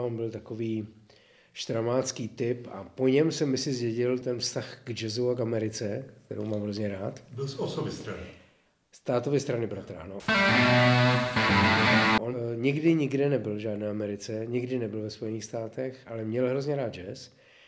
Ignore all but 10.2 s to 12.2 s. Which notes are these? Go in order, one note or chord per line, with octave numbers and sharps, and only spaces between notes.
A3
G3
A2
B2
A2
G2
A2
A2
B2
A2